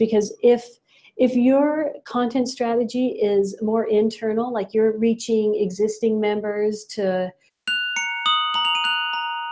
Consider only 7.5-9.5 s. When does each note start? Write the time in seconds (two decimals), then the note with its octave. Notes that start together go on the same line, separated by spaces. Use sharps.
7.68 F#6 F7
7.96 A#5 C#7
8.26 D#6 F#7
8.54 A#5 F#7
8.65 F7
8.75 D#7
8.84 F#6 F7
9.13 A#5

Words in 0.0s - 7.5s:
Because if if your content strategy is more internal, like you're reaching existing members to,